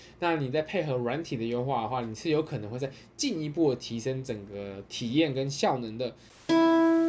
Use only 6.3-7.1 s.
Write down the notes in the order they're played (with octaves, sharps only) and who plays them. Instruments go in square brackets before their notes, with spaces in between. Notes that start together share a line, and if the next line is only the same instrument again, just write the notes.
[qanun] E4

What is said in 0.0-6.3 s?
那你再配合软体的优化的话，你是有可能会再进一步的提升整个体验跟效能的。